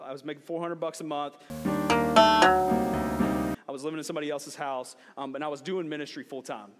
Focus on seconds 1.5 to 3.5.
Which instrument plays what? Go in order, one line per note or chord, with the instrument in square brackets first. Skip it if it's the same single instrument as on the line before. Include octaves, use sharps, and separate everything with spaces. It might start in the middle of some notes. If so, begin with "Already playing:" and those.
Already playing: [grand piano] D#2
D#3 G3 D4
[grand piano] D#2 [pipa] A#3
[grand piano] D#3 G3 D4 [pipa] A3
[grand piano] D2 [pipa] F#3
[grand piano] C3 G3 A#3 D#4
D2
C3 G3 A#3 D#4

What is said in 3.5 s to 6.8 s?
I was living in somebody else's house, um, and I was doing ministry full time.